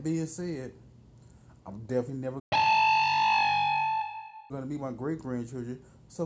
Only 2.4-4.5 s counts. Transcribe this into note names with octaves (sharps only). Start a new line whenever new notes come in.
G#5 A5